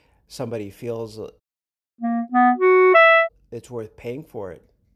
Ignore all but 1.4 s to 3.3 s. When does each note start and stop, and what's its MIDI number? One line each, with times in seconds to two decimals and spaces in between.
2.01 2.21 58
2.32 2.51 59
2.57 2.94 66
2.94 3.22 76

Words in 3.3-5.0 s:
it's worth paying for it,